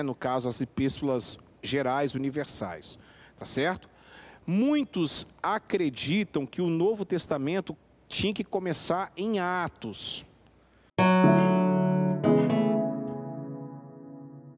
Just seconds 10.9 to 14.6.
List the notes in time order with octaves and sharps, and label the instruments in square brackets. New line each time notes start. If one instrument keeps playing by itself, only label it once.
[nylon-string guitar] F#3
[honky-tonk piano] D3 A3 E4
[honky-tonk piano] C#3 E3 B3 [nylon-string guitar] G#3
[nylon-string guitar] A3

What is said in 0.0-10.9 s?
no caso, as epístolas gerais, universais. Tá certo? Muitos acreditam que o Novo Testamento tinha que começar em Atos,